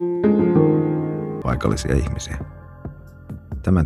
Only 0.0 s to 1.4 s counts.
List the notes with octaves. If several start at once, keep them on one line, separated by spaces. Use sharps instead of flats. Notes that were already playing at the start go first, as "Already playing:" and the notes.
Already playing: F3
G#3
F3
D#3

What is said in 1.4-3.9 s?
paikallisia ihmisiä. Tämän